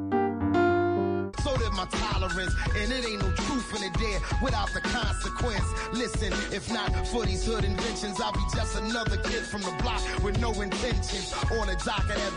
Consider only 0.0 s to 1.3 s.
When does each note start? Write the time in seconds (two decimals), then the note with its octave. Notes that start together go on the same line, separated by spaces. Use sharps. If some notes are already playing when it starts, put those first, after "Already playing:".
Already playing: G2
0.12 A#3 G4
0.40 G2
0.54 F4
0.68 G2
0.96 G3